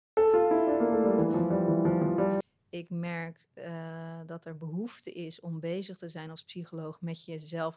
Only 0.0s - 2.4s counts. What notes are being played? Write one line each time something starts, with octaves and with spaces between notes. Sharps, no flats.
A4
F4
E4
D4
A#3
A3
G3
E3
F3
G3
E3
F3
F3
G3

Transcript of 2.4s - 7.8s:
Ik merk uh, dat er behoefte is om bezig te zijn als psycholoog met jezelf